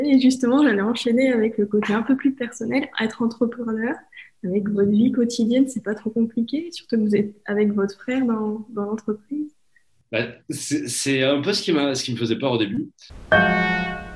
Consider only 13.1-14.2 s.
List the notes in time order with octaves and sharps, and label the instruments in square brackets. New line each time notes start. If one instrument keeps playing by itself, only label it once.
[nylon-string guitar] F3 F#3 G#3 [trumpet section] F#4 [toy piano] D#5 [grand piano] F5 G6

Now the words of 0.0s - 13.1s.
Et justement, j'allais enchaîner avec le côté un peu plus personnel, être entrepreneur avec votre vie quotidienne, c'est pas trop compliqué, surtout que vous êtes avec votre frère dans, dans l'entreprise bah, C'est un peu ce qui, ce qui me faisait peur au début,